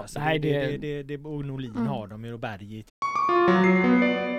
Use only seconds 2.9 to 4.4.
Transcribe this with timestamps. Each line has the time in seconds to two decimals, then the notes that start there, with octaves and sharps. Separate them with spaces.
3.02 C#6
3.16 D6
3.29 F4
3.48 F#3
3.64 C7
3.84 B3
4.02 D5